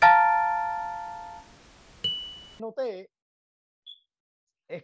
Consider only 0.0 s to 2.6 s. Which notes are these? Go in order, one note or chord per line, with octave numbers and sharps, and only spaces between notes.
F5 A5 A#5 F6 A6 D7
F#7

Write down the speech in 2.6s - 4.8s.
noté es